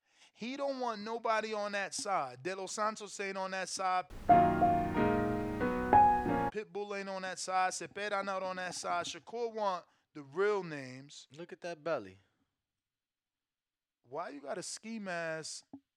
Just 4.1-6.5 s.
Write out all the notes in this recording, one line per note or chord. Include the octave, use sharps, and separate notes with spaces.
F#2 D#3 F#3 A#3 F4 F5
F5
A#2 G#3 D#4 A#4
F#3 B3 F#4 B4
G#5
A#2 F3 A#3 C#4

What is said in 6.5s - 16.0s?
Pitbull ain't on that side. Zepeda not on that side. Shakur want the real names. Look at that belly. Why you got a ski mask